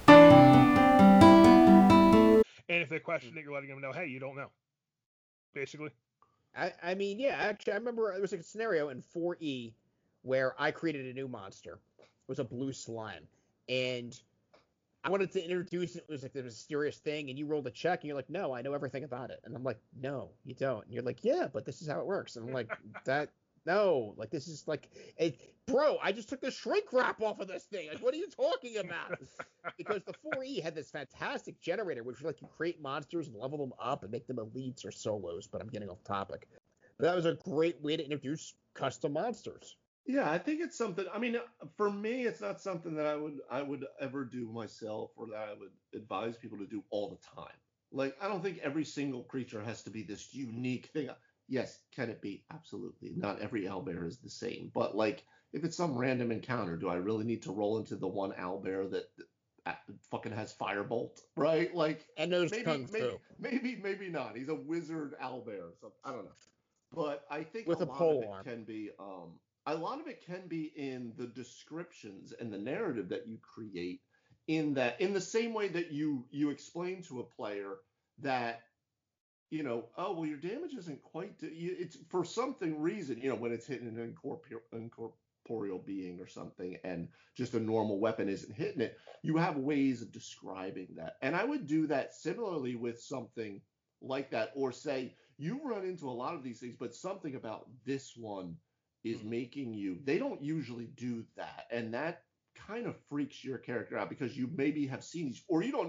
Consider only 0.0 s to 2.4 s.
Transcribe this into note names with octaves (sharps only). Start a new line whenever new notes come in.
E3 D4
C3
B3
C4
G3
E4
B3
G3
E4
A3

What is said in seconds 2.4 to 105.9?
and if they question hmm. it, you're letting them know, hey, you don't know. Basically, I, I mean, yeah, actually, I remember there was a scenario in 4E where I created a new monster. It was a blue slime, and I wanted to introduce it. It was like the mysterious thing, and you rolled a check, and you're like, "No, I know everything about it." And I'm like, "No, you don't." And you're like, "Yeah, but this is how it works." And I'm like, "That." No, like this is like, it, bro, I just took the shrink wrap off of this thing. Like, what are you talking about? because the 4E had this fantastic generator, which was like you create monsters and level them up and make them elites or solos. But I'm getting off topic. But that was a great way to introduce custom monsters. Yeah, I think it's something. I mean, for me, it's not something that I would I would ever do myself, or that I would advise people to do all the time. Like, I don't think every single creature has to be this unique thing. Yes, can it be? Absolutely. Not every owlbear is the same, but like, if it's some random encounter, do I really need to roll into the one owlbear that, fucking has firebolt, right? Like, And knows maybe, kung maybe, maybe, maybe not. He's a wizard owlbear. So I don't know. But I think With a a lot of it arm. can be um a lot of it can be in the descriptions and the narrative that you create in that in the same way that you you explain to a player that you know oh well your damage isn't quite it's for something reason you know when it's hitting an incorporeal, incorporeal being or something and just a normal weapon isn't hitting it you have ways of describing that. And i would do that similarly with something like that or say you run into a lot of these things but something about this one is Mhm. making you they don't usually do that. And that kind of freaks your character out because you maybe have seen these or you don't